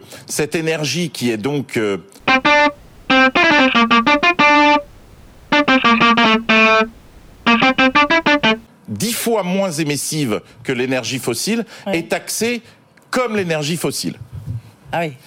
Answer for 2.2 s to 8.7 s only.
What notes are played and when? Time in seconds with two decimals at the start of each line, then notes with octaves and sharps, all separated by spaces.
2.29 C4
2.45 D4
3.10 C4
3.37 F4
3.44 E4
3.51 D4
3.59 C4
3.75 A#3
3.91 A#3
4.07 D4
4.23 F4
4.40 D4
5.53 D4
5.69 C4
5.85 A#3
6.02 A#3
6.18 A#3
6.25 A3
6.50 A3
7.47 A#3
7.63 C4
7.79 C4
7.96 D4
8.11 E4
8.27 D4
8.44 A3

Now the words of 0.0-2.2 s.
cette énergie qui est donc euh,